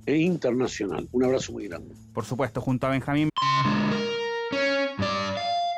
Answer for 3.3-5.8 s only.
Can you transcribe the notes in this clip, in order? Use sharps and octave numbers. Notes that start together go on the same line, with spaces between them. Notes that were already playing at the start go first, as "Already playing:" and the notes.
C#3 C6
D3 G#3
A#4
C#4
G2 D5
F5